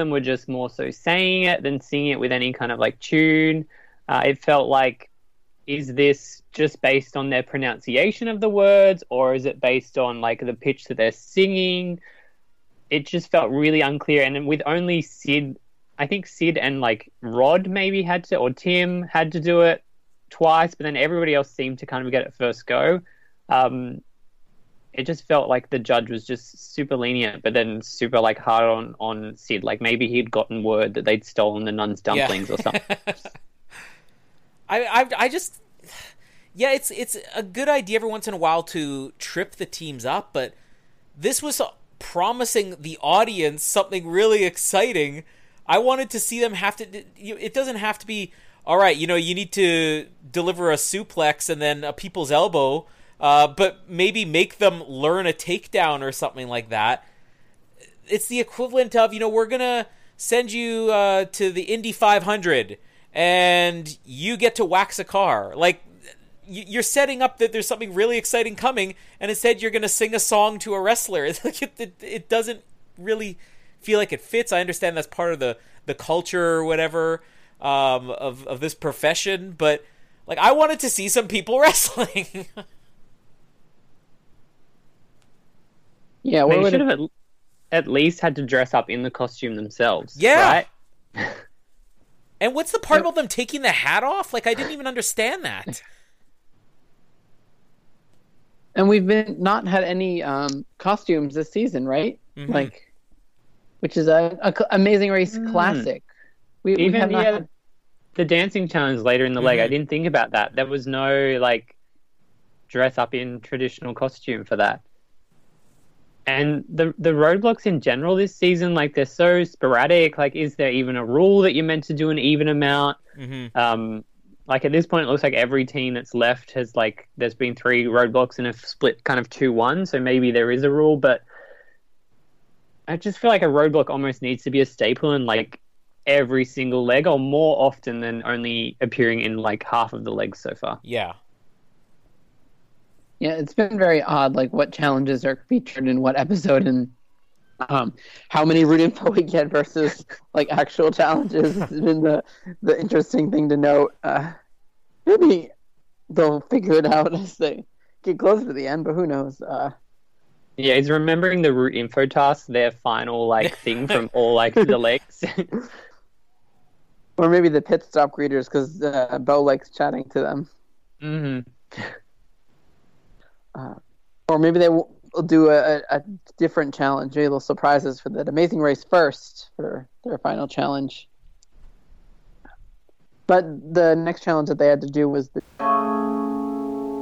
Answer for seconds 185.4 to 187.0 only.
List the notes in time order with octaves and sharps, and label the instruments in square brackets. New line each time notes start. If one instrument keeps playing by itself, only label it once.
[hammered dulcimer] C#3 A3 G#4 A4